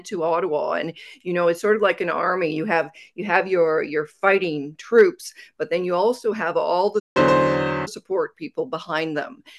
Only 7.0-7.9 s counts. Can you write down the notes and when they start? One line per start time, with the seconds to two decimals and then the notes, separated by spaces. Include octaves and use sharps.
7.16 E2 D3 F#3 C5
7.28 C5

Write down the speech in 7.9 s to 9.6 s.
support people behind them.